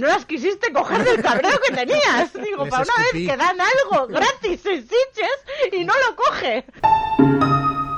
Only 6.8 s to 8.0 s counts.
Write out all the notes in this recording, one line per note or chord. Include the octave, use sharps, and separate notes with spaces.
A5
C#3
D#6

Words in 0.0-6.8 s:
no las quisiste coger del cabreo que tenías. Digo, Les para una escupí. vez que dan algo gratis en Sitges y no lo coge.